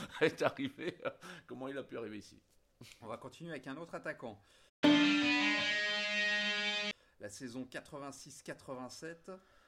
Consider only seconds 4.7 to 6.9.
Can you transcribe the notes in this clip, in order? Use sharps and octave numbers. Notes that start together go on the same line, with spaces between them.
F3 D4
G3
B3
G#3
G#3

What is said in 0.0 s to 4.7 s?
est arrivé. Comment il a pu arriver ici? On va continuer avec un autre attaquant.